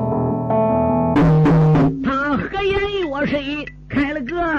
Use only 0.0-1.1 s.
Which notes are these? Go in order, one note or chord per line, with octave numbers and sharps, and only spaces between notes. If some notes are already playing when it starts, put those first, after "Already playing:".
Already playing: E1 A3
E1
E1
A3
E2
E2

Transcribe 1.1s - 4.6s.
他何言若谁开了个